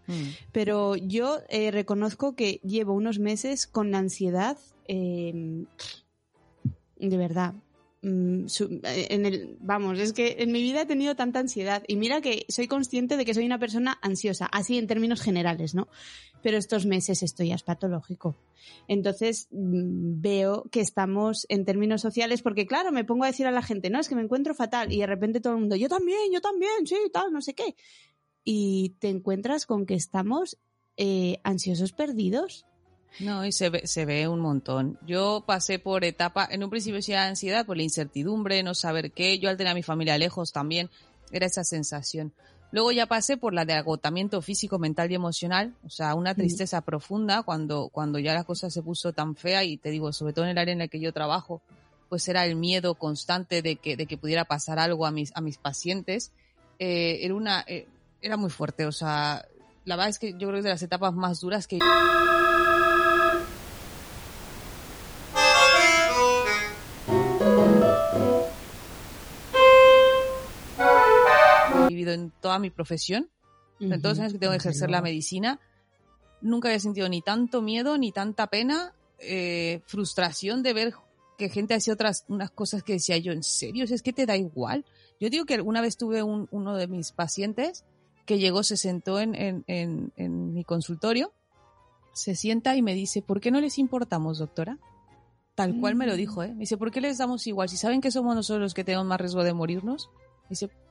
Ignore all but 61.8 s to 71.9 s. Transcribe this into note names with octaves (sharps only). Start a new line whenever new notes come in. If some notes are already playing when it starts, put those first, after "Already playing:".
F4 E5 D#6 E6 G#6
D4 G#4 C5
C5 C#5 F5
E4 F4
B3
G#3
C3 F4 F#4
G#3 B4 C#5
D2 A#2 E3 F#3 G#3 G#4
D5 E5
B3 C#4 F4 E5
C5
C#4 B4 F#5
A4 B4
D5 D#5 F#5 G5 A5 C6
F3 F#3 C4 C#4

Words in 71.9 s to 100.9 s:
vivido en toda mi profesión. En todos los años que tengo que ejercer la medicina, nunca había sentido ni tanto miedo, ni tanta pena, eh, frustración de ver que gente hacía otras, unas cosas que decía yo, ¿en serio? ¿Es que te da igual? Yo digo que alguna vez tuve un, uno de mis pacientes que llegó, se sentó en, en, en, en mi consultorio, se sienta y me dice, ¿por qué no les importamos, doctora? Tal cual me lo dijo, ¿eh? Me dice, ¿por qué les damos igual? Si saben que somos nosotros los que tenemos más riesgo de morirnos, dice,